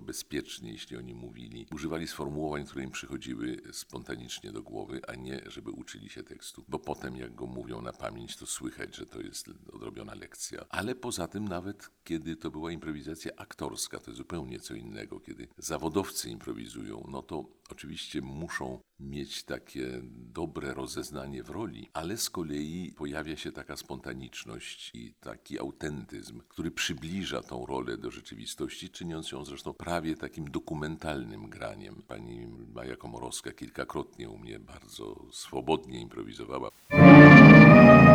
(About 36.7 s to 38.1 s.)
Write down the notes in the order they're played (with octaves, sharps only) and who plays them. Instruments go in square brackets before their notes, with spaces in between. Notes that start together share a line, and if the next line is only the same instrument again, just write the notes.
[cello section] F#2 D3 F3 G#3 C#4 D5
D2 C3 D#3 G#3
E2 C#3 E3 G3 A#3 D#5